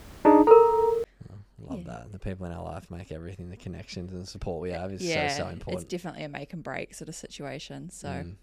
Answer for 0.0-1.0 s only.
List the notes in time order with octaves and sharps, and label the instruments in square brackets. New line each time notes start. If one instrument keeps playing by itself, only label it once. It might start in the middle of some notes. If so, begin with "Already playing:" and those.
[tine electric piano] D4 D#4 G#4
[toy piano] A4 A#4 [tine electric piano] A#5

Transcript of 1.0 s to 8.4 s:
Oh, love yeah. that. The people in our life make everything, the connections and the support we have is yeah, so, so important. It's definitely a make and break sort of situation. So, mm.